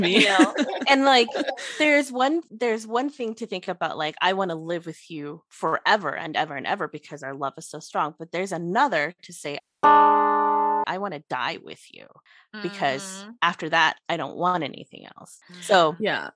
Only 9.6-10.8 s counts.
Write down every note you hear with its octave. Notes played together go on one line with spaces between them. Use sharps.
G#3 D4